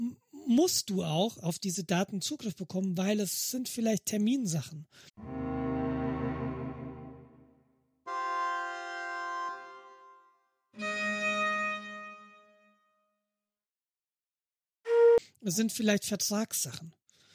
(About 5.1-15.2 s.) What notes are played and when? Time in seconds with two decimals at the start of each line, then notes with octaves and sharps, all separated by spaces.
5.21 D#2 C3
8.07 F4 G4 C5 F5 C6
10.76 G#3 D#5
14.87 A#4